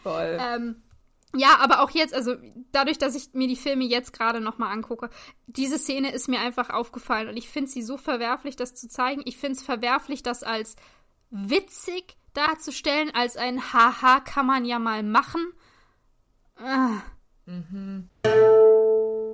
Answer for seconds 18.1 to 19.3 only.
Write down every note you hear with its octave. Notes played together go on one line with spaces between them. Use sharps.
A3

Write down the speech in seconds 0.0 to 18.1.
Voll. Ähm, ja, aber auch jetzt, also dadurch, dass ich mir die Filme jetzt gerade nochmal angucke, diese Szene ist mir einfach aufgefallen und ich finde sie so verwerflich, das zu zeigen. Ich finde es verwerflich, das als witzig darzustellen, als ein Haha kann man ja mal machen. Ah. Mhm.